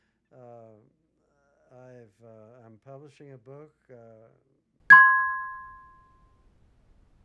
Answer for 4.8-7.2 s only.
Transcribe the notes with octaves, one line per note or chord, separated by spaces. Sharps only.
C6 G#6